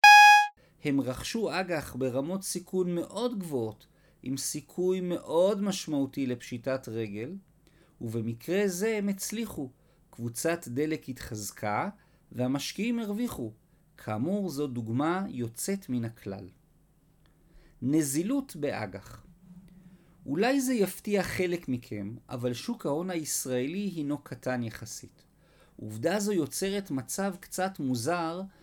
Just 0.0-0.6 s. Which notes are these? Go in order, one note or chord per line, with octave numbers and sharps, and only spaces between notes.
G#5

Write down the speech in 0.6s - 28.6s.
הם רכשו אג"ח ברמות סיכון מאוד גבוהות, עם סיכוי מאוד משמעותי לפשיטת רגל, ובמקרה זה הם הצליחו. קבוצת דלק התחזקה, והמשקיעים הרוויחו. כאמור, זו דוגמה יוצאת מן הכלל. נזילות באג"ח אולי זה יפתיע חלק מכם, אבל שוק ההון הישראלי הינו קטן יחסית. עובדה זו יוצרת מצב קצת מוזר,